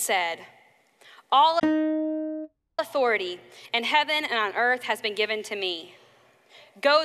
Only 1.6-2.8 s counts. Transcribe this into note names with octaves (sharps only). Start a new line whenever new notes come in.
D#4